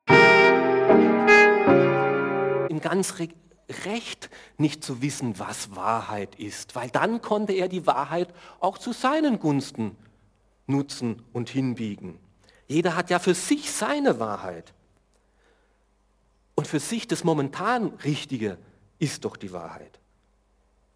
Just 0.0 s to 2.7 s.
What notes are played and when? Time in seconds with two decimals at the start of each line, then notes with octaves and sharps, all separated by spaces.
0.09 C3 F3 G#3 A#4
0.88 G3 A#3 D#4 G#4
1.28 G#4
1.67 C#3 G3 C#4 F4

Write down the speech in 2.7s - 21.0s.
ihm ganz recht, nicht zu wissen, was Wahrheit ist, weil dann konnte er die Wahrheit auch zu seinen Gunsten nutzen und hinbiegen. Jeder hat ja für sich seine Wahrheit. Und für sich das momentan Richtige ist doch die Wahrheit.